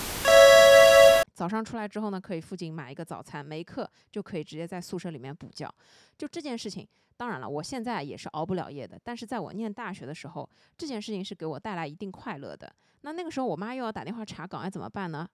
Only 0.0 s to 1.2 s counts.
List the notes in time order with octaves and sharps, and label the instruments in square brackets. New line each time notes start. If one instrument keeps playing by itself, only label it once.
[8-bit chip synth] C#5 E5